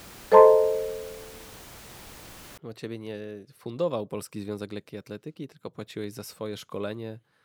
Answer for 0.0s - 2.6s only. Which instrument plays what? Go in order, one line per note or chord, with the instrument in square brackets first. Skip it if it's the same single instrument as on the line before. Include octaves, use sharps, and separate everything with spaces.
[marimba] A4 C5 D#5 A5 A#5 C6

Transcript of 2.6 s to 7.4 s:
Bo ciebie nie fundował Polski Związek Lekkiej Atletyki, tylko płaciłeś za swoje szkolenie